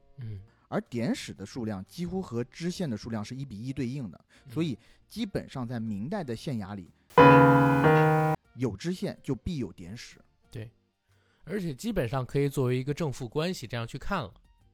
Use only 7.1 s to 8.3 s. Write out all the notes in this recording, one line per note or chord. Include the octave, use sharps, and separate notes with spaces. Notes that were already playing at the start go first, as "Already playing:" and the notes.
D#2 C#3 B4
D#3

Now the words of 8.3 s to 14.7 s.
有知县就必有典史。对而且基本上可以作为一个正负关系这样去看了。